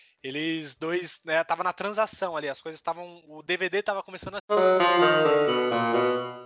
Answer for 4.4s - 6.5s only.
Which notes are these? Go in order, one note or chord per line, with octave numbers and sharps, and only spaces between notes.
G#3
F#3
F3
F3
D#3
D3
B2
A#2
B2